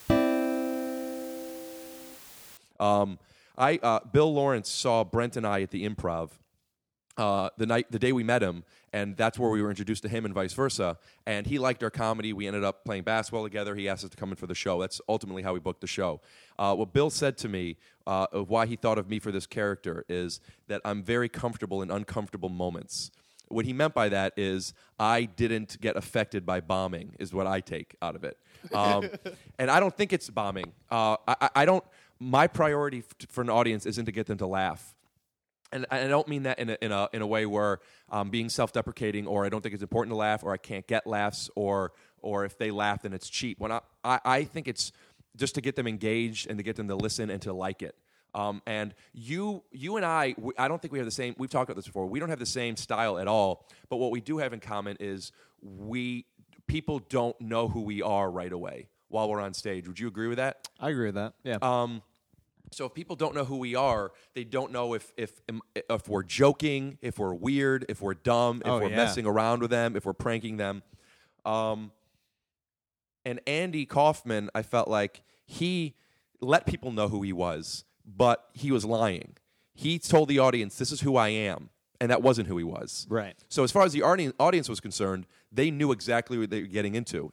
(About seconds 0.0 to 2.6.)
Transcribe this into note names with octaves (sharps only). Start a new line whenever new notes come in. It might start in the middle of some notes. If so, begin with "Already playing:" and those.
C4 E4 D5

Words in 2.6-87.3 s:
Um, I uh, Bill Lawrence saw Brent and I at the Improv uh, the night the day we met him, and that's where we were introduced to him, and vice versa. And he liked our comedy. We ended up playing basketball together. He asked us to come in for the show. That's ultimately how we booked the show. Uh, what Bill said to me uh, of why he thought of me for this character is that I'm very comfortable in uncomfortable moments. What he meant by that is I didn't get affected by bombing, is what I take out of it. Um, and I don't think it's bombing. Uh, I, I- don't. my priority f- for an audience isn't to get them to laugh. And I don't mean that in a, in a, in a way where I'm being self deprecating or I don't think it's important to laugh or I can't get laughs or, or if they laugh, then it's cheap. When I, I, I think it's just to get them engaged and to get them to listen and to like it. Um, and you, you and I, we, I don't think we have the same. We've talked about this before. We don't have the same style at all. But what we do have in common is we people don't know who we are right away while we're on stage. Would you agree with that? I agree with that. Yeah. Um, so if people don't know who we are, they don't know if if if we're joking, if we're weird, if we're dumb, if Oh, we're yeah. messing around with them, if we're pranking them. Um, and Andy Kaufman, I felt like he let people know who he was, but he was lying. He told the audience, "This is who I am," and that wasn't who he was. Right. So as far as the audi- audience was concerned, they knew exactly what they were getting into.